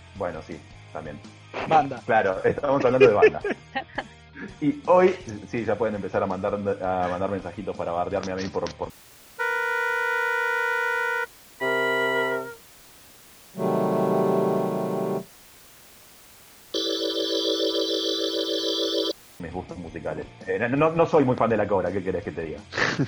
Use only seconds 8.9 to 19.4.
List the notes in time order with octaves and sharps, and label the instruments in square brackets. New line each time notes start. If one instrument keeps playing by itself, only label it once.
[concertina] A#4 B4
[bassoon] C3 [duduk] A#4 [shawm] B5
[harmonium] C3 D#3 F#3 G3 A3
[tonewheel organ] E4 G4 A4 B4 C#5 D5